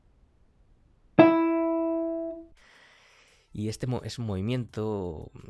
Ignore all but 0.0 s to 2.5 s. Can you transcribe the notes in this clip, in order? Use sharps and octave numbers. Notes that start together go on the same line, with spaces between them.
E4